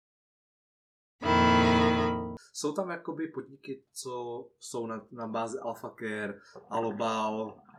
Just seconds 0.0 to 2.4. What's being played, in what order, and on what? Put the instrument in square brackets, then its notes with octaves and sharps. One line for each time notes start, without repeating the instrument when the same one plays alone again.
[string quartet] F2 A#2 D#3 E4 B5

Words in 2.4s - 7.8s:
Jsou tam jakoby podniky, co jsou na, na bázi Alphacare, Alobal,